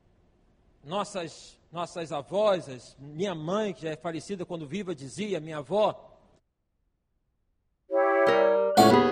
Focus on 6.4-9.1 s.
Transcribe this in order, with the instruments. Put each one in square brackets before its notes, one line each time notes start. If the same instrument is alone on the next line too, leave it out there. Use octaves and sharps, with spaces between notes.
[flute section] E4 G4 C#5
[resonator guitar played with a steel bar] G3 A#4
[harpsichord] C#2 A2 D5 [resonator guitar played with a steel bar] C#4 F#5 [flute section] C#5 E5 C#6
[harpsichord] D#2 [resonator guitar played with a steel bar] B3 G#4 [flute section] B5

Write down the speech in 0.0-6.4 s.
Nossas, nossas avós, minha mãe, que já é falecida quando viva, dizia, minha avó,